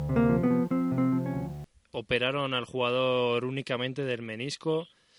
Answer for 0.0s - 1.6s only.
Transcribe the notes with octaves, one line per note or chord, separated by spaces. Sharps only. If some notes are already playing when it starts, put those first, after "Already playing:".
Already playing: D2
C3
A#3
F3
B3
F3
F3 C4
C3
C4
F3
C#4
D2